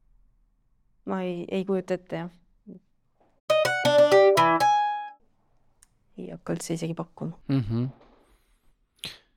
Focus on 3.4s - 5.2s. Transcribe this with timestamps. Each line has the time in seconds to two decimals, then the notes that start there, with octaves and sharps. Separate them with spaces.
3.50 D#5
3.65 F#5
3.85 D4
3.98 D4
4.12 G4
4.37 E3
4.60 G#5